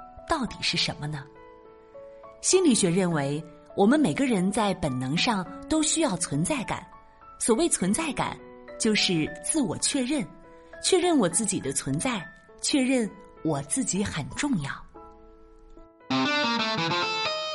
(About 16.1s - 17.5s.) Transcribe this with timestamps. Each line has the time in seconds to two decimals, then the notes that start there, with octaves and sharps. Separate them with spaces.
16.11 C3
16.25 D4
16.43 A#3
16.59 A3
16.78 E3
16.91 F3
17.02 A4
17.26 D#5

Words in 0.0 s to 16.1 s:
到底是什么呢？心理学认为，我们每个人在本能上都需要存在感。所谓存在感，就是自我确认，确认我自己的存在，确认我自己很重要。